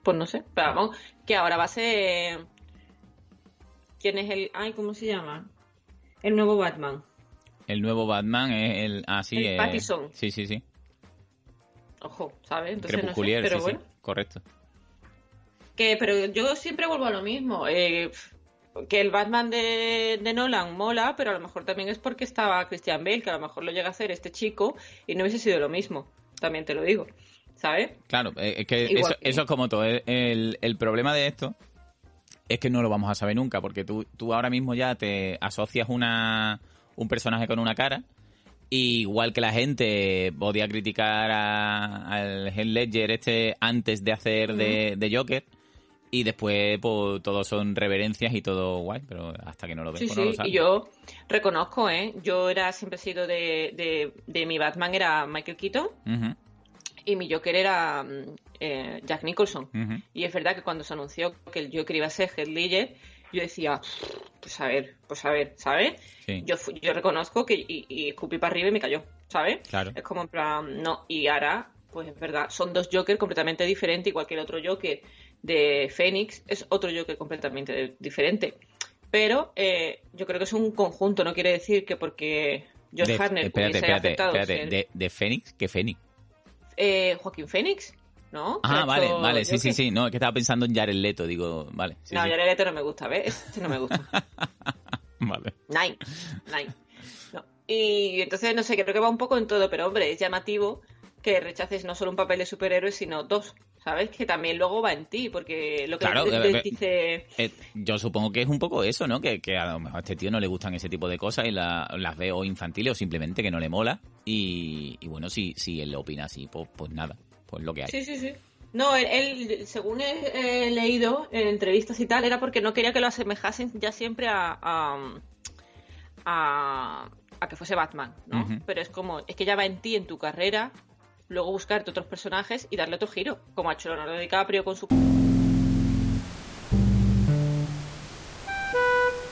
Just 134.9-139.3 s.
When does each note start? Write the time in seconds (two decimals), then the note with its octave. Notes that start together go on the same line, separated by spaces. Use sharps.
134.91 F1 F2 A2 C4
136.71 B1 A2 G3
137.28 D3
138.47 G5
138.74 B4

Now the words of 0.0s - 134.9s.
pues no sé. Pero vamos, que ahora va a ser... ¿Quién es el... Ay, ¿cómo se llama? El nuevo Batman. El nuevo Batman es el. Ah, sí. El eh, Pattinson. Sí, sí, sí. Ojo, ¿sabes? Entonces no sé, pero sí, bueno. sí. Correcto. Que, pero yo siempre vuelvo a lo mismo. eh, que el Batman de, de Nolan mola, pero a lo mejor también es porque estaba Christian Bale, que a lo mejor lo llega a hacer este chico y no hubiese sido lo mismo. También te lo digo. ¿sabes? Claro, eh, es que eso, eso, es como todo. El, el, problema de esto es que no lo vamos a saber nunca, porque tú, tú ahora mismo ya te asocias una, un personaje con una cara, igual que la gente podía criticar al Heath Ledger este antes de hacer de, de Joker, y después pues todos son reverencias y todo guay, pero hasta que no lo ves, sí, pues, no sí. lo sabes. Y yo reconozco, ¿eh? Yo era siempre he sido de, de, de mi Batman era Michael Keaton y mi Joker era mm, eh, Jack Nicholson. Y es verdad que cuando se anunció que el Joker iba a ser Heath Ledger, yo decía, pues a ver, pues a ver, ¿sabes? Sí. Yo, yo reconozco que y, y escupí para arriba y me cayó, ¿sabes? Claro. Es como en plan, no, y ahora, pues es verdad, son dos Joker completamente diferentes, igual que el otro Joker de Phoenix es otro Joker completamente diferente. Pero eh, yo creo que es un conjunto, no quiere decir que porque Josh De- Hartnett espérate, hubiese espérate, aceptado espérate. ser, De, de Fénix, ¿qué Fénix? eh, Joaquín Phoenix, ¿no? Ah, vale, vale, sí, sí, sí. No, es que estaba pensando en Jared Leto, digo, vale. Sí, no, sí. Jared Leto no me gusta, ¿ves? Ese no me gusta. Vale. Nine. Nine. No. Y entonces, no sé, creo que va un poco en todo, pero hombre, es llamativo que rechaces no solo un papel de superhéroe, sino dos. ¿Sabes? Que también luego va en ti, porque lo que Claro, eh, eh, dice. Eh, yo supongo que es un poco eso, ¿no? Que, que a lo mejor a este tío no le gustan ese tipo de cosas y la- las ve o infantiles o simplemente que no le mola. Y, y bueno, si, si él opina así, pues, pues nada, pues lo que hay. Sí, sí, sí. No, él, él, según he, he leído en entrevistas y tal, era porque no quería que lo asemejasen ya siempre a. a, a- a que fuese Batman, ¿no? Pero es como, es que ya va en ti, en tu carrera, luego buscarte otros personajes y darle otro giro, como ha hecho Leonardo DiCaprio con sus